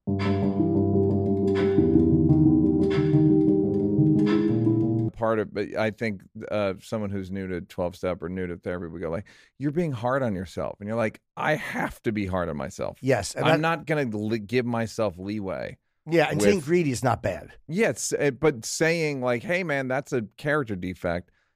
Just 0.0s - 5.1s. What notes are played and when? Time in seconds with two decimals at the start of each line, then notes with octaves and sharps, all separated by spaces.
0.07 G2
0.25 G2
0.42 G2
0.59 E3
0.75 G2
0.93 G3
1.10 G2
1.27 G2
1.43 G3
1.61 G3
1.78 E2
1.95 E2
2.11 D#3
2.29 D#3
2.45 E2
2.63 G3
2.80 G3
2.97 D#3
3.13 D#3
3.30 G3
3.48 G3
3.63 G#2
3.80 G#2
3.98 D#3
4.15 G#3
4.32 E4
4.49 A#2
4.66 E4
4.82 A#2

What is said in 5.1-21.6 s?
part of. But I think uh, someone who's new to twelve step or new to therapy would go like, "You're being hard on yourself," and you're like, "I have to be hard on myself. yes, and I'm that- not going to li- give myself leeway." Yeah, and with- saying greedy is not bad. Yes, uh, but saying like, "Hey, man, that's a character defect,"